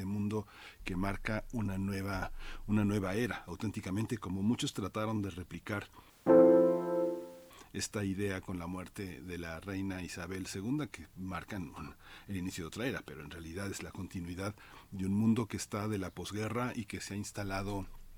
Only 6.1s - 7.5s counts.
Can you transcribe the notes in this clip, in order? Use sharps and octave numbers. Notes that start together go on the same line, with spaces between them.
F3 C4 E4 A4 C5